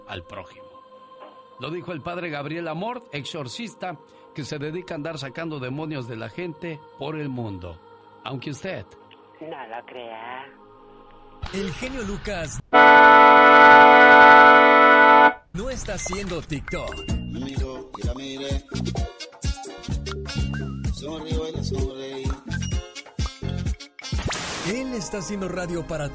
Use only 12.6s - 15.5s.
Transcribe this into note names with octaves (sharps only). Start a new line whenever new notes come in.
B3 D4 A4 B4 E5 F#5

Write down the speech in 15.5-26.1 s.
no está haciendo TikTok. Me miro y la mire. Sonrío y le sonreí. Él está haciendo radio para